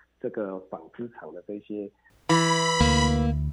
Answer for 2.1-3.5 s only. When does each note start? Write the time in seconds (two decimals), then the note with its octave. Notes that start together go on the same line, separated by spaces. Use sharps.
2.29 E3 B5
2.81 D2 A#3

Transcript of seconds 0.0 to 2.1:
这个纺织厂的这些